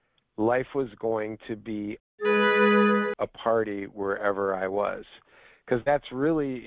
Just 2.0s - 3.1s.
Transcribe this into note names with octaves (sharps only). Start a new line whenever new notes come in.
G#3 G#4 B4 A6